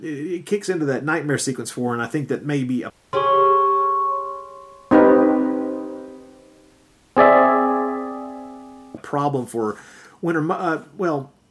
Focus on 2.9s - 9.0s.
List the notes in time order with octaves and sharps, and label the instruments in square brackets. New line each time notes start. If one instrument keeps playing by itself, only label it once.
[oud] C#4 G4 G#4 [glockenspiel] C6 C#6
[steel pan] C4 D#4 G4 B4
[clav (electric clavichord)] C4 G#4 D5 E5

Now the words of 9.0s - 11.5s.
problem for her when her. Uh, well,